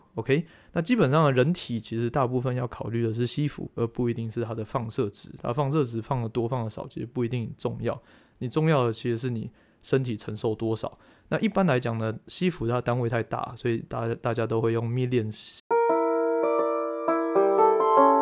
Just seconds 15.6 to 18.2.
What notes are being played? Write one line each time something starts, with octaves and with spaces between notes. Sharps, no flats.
A#4
E4
D5
D5
E4
G3
A4
C6
C#4